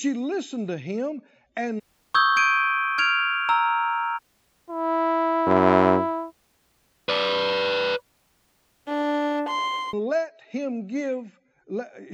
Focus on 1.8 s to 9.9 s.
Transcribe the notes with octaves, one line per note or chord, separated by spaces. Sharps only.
C#6 D#6 E6 G6 G#6 G7
G6 G#6 D7 D#7
F6 G#6 D7 F7
A#5 E6
E4
F#2
B4 D5
D4
C6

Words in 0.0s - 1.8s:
she listened to him and